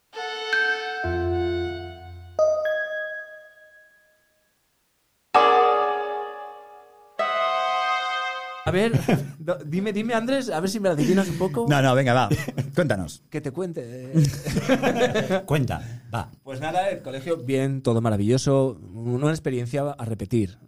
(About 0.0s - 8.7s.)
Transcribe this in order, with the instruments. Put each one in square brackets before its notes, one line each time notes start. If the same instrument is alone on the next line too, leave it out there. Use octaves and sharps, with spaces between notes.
[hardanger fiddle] A4 F#5
[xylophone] G6
[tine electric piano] F2 F4 E5
[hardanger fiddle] F#5
[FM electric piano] D#5
G#6
[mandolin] C#4 D5 [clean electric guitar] G#4 [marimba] A#4 C6 [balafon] F#5
[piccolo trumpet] C5 [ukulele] E5 [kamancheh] F#5 [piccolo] D#6